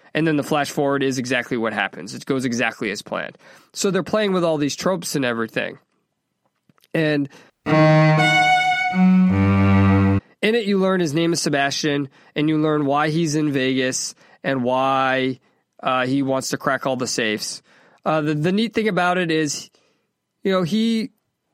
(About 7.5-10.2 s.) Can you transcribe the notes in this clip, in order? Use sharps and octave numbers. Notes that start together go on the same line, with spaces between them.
D#3
F#5
F#3
G2